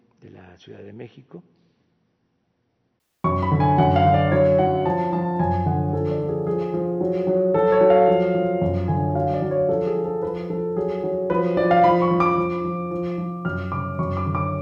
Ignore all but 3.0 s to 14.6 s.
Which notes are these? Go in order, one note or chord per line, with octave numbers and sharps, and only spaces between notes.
F#2 C#6
B5
D3
G#5
F#2 F#5
F5
D3
D5
F#3 C#5
F#3 F#5
F3 A5
F3 A5
F#2 G#5
D3 F#5
F3 A4
D5
F3
G#4
F3 G#4
F3
F#3
F#3
F#3 A4
C#5
F#3
F5
F3
F3
F#2
D3 G#5
F#3 F5
D5
F#3
C#5
F3 A4
G#4
F3
A4
F3 B4
F3 A4
F#3 G#4
F#3
F3 B4
F3 D5
F5
F3 B5
C#6
F3
D6
F3
F3
F3
F3
F#2 F6
C#3 D6
F#2 C#6
D6
D3
D6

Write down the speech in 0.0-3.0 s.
de la Ciudad de México,